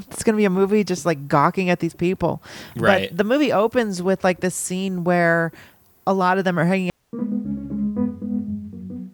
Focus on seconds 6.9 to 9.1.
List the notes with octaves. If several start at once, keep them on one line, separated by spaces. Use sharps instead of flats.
A#3
G#3 B3
B3
C#2 C#4
C#4
G#3 C#4
F#2 B3
G#3 B3
F#2
F#3 A#3
B3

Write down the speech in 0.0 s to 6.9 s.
it's going to be a movie just like gawking at these people. Right. but the movie opens with like this scene where a lot of them are hanging